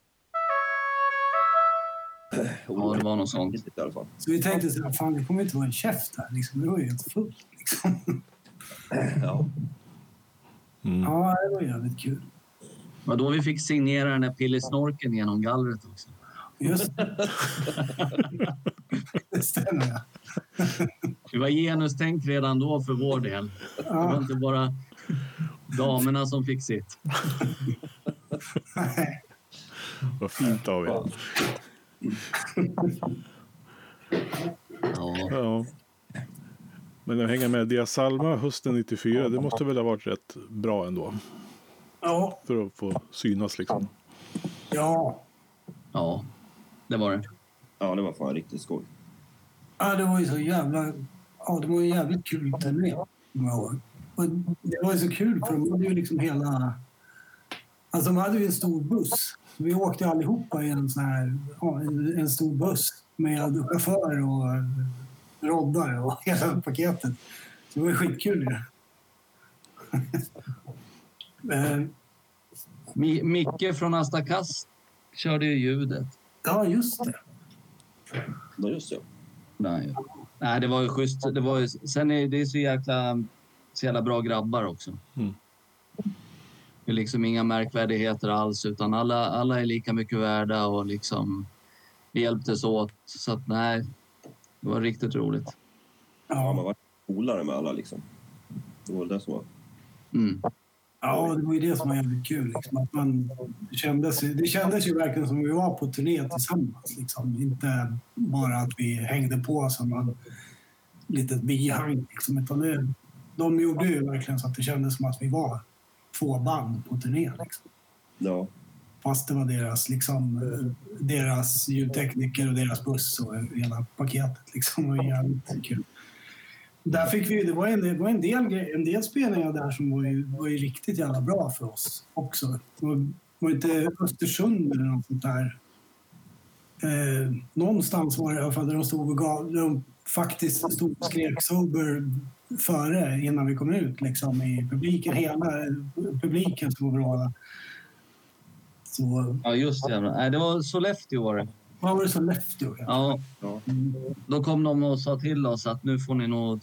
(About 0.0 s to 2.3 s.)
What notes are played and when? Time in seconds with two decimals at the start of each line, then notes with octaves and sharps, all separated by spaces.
0.34 E5
0.49 C#5
1.10 C#5
1.33 E5
1.56 E5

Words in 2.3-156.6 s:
där? Ja, det var något sånt. I alla fall. Så vi tänkte så här, fan det kommer inte vara en käft här liksom. Det var ju helt fullt liksom. Ja. Mm. Ja, det var jävligt kul. Det var då vi fick signera den där Pillisnorken genom gallret också. Just det. stämmer ja. Det var genustänk redan då för vår del. Det var inte bara damerna som fick sitt. nej. Vad fint av er. Ja. Ja. Men att hänga med Dia Salma hösten 94, det måste väl ha varit rätt bra ändå. Ja, För att få synas liksom. ja. ja, det var det. ja, det var fan riktigt skoj. Ja, det var ju så jävla... Ja, det var ju jävligt kul turné. kommer jag ihåg. Och det var ju så kul för de hade ju liksom hela... Alltså de hade ju en stor buss. Vi åkte allihopa i en sån här... Ja, en, stor buss med chaufför och roddare och hela paketet. Så det var ju skitkul ju. Eh, Mi- Micke från Asta Kass körde ju ljudet. Ja, just det. Ja, just det. Nej, Nej det var ju schysst. Det var ju, sen är det är så jäkla, så jävla bra grabbar också. Mm. Det är liksom inga märkvärdigheter alls utan alla, alla är lika mycket värda och liksom vi hjälptes åt. Så att nej, det var riktigt roligt. Ja, man var polare med alla liksom. Det var det som var... Mm. Ja, det var ju det som var jävligt kul. Liksom, att man det, kändes, det kändes ju verkligen som att vi var på turné tillsammans. Liksom. Inte bara att vi hängde på som en litet bihang. Liksom, utan det, de gjorde ju verkligen så att det kändes som att vi var två band på turné. Liksom. Ja, Fast det var deras, liksom, deras ljudtekniker och deras buss och hela paketet. Liksom. Det var jävligt kul. Där fick vi, det var en, det var en, del, en del spelningar där som var ju, var ju riktigt jävla bra för oss också. Det var, var inte Östersund eller något sånt där. Eh, någonstans var det i alla fall där de stod och gav, de faktiskt stod och skrek sober före innan vi kom ut liksom, i publiken. Hela publiken som var bra. Så Ja, just det. Det var Sollefteå var det vad var det Sollefteå? Ja, ja. då kom de och sa till oss att nu får ni nog